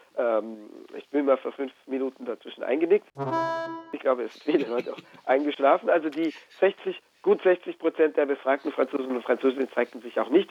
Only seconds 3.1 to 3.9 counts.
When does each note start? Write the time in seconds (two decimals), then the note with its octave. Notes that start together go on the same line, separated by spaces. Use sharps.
3.18 C#3
3.24 C3
3.31 E4